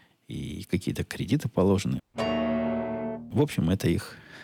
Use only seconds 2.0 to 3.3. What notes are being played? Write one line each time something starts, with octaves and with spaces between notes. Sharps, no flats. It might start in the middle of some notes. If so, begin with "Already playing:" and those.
D#2 A#2 F#3 A3 A#5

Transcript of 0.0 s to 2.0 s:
и какие-то кредиты положены.